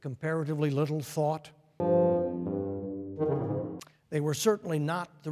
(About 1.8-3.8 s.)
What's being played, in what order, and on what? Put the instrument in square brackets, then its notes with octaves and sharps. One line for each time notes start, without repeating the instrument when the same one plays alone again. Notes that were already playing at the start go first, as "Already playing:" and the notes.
Already playing: [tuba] G2 [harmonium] F3
[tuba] F2
G2
G2
[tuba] F2 [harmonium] D#3
[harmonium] C#3
A#2
G#2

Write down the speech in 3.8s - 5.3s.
They were certainly not the